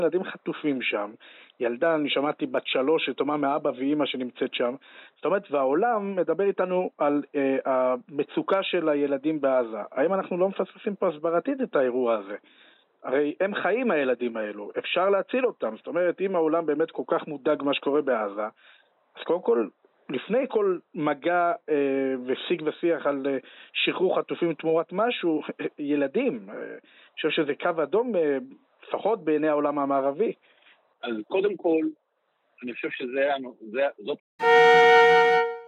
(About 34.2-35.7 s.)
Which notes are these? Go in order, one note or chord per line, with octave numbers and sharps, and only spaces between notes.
A#4 F#5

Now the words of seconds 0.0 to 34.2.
ילדים חטופים שם, ילדה, אני שמעתי בת שלוש שתאמר מאבא ואימא שנמצאת שם, זאת אומרת, והעולם מדבר איתנו על אה, המצוקה של הילדים בעזה. האם אנחנו לא מפספסים פה הסברתית את האירוע הזה? הרי הם חיים הילדים האלו, אפשר להציל אותם, זאת אומרת, אם העולם באמת כל כך מודאג מה שקורה בעזה, אז קודם כל לפני כל מגע אה, ושיג ושיח על אה, שחרור חטופים תמורת משהו, ילדים, אה, אני חושב שזה קו אדום, אה, לפחות בעיני העולם המערבי. אז קודם כל, אני חושב שזאת